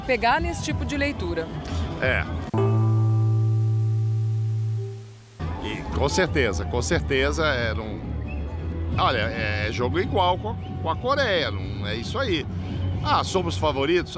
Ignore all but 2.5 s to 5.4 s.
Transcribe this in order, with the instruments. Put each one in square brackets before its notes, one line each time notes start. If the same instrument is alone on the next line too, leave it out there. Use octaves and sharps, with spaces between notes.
[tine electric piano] A2 G4